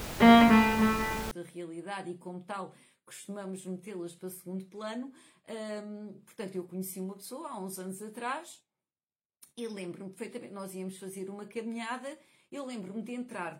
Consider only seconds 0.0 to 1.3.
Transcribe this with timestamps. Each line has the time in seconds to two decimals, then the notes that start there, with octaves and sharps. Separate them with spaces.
0.20 A#3
0.50 A3
0.81 A3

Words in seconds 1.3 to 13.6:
da realidade e, como tal, costumamos metê-las para segundo plano. Portanto, eu conheci uma pessoa há uns anos atrás e lembro-me perfeitamente, nós íamos fazer uma caminhada, eu lembro-me de entrar